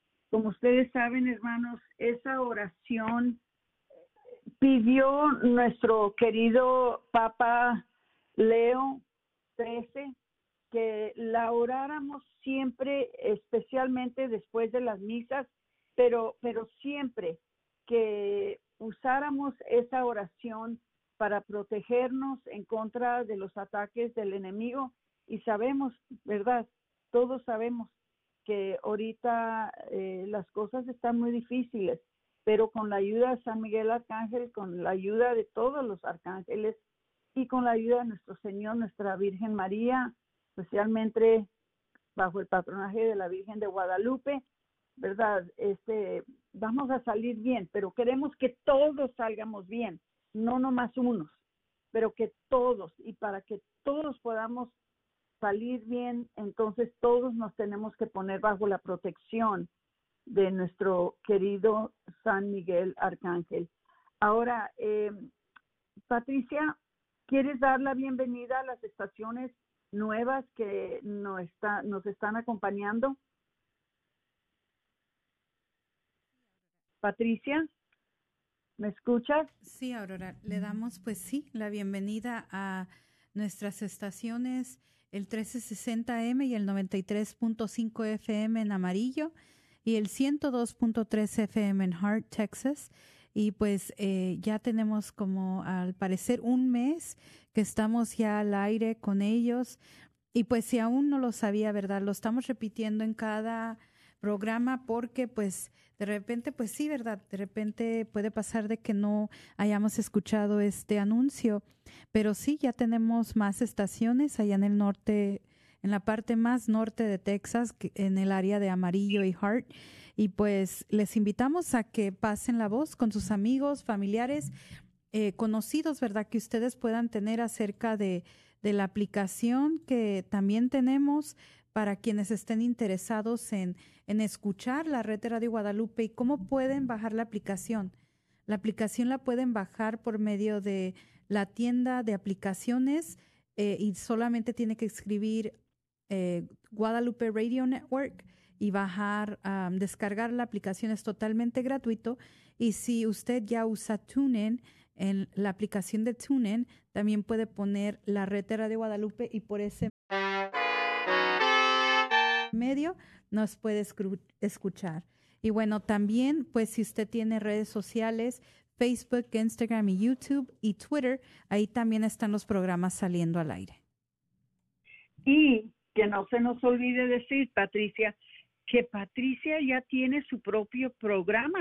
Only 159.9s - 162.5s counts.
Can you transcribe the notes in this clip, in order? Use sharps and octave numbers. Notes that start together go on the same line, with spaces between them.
G3
D3 A#3 F4 G#4 B4
E3 F#3 B3 C#4 D#4
C4 G4 A4
A#3 G5 A5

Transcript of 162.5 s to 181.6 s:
medio nos puede escuchar. Y bueno, también, pues si usted tiene redes sociales, Facebook, Instagram y YouTube y Twitter, ahí también están los programas saliendo al aire. Y que no se nos olvide decir, Patricia, que Patricia ya tiene su propio programa.